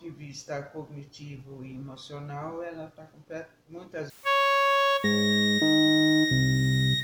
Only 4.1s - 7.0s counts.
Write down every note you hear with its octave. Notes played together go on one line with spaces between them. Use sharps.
C#5
G#2 A#6
D#3
C2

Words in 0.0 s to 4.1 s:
de vista cognitivo e emocional, ela está muitas